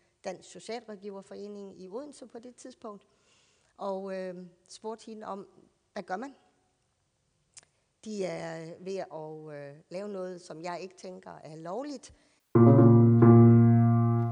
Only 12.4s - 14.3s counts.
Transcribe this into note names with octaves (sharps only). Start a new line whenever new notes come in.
A#2
C#3
A#2
A#2